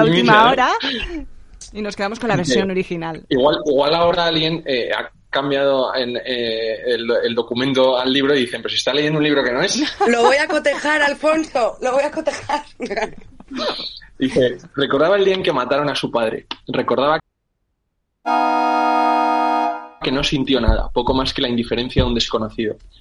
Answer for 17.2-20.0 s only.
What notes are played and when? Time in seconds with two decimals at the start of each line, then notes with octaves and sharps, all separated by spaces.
18.26 B3 D#4 F5 G#5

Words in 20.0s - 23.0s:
que no sintió nada, poco más que la indiferencia de un desconocido.